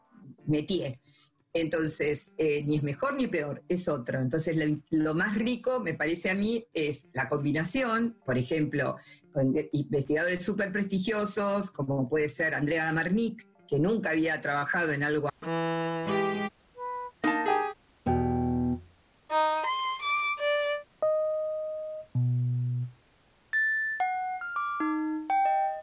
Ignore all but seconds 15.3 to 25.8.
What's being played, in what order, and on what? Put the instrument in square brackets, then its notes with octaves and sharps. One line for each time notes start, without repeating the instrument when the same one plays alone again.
[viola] E3
[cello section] G#3 G4
[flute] B4
[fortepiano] A#3 [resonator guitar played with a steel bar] D#4 A5 [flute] A#6
[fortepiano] G4 G#4 [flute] G#5
[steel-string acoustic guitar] E2 B2 G5
[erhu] D#4
C6
D6
D5
[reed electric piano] D#5
B2
[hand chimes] A6
F#5
F6
D6
D#4
G5
D#5